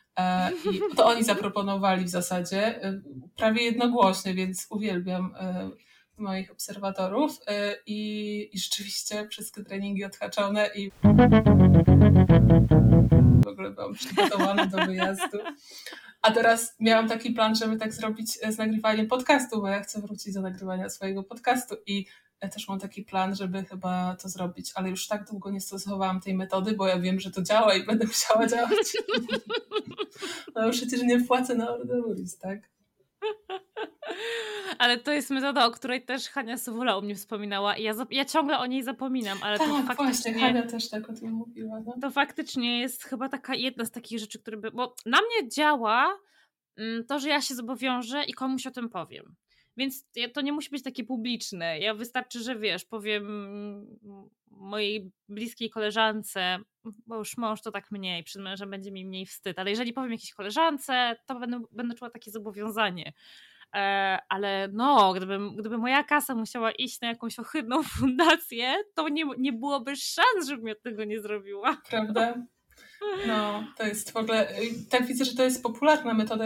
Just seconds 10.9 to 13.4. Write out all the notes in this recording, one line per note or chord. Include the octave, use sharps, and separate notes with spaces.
G#1 G#2 G#3
B3
A3
F#1 F#2 C#3 G#3
F#3
E3
F#1 F#2 C#3 F#3
G#3
F#3
B1 A2 E3
E3
B1 A2 D#3
E3
F#1 E2 B2 E3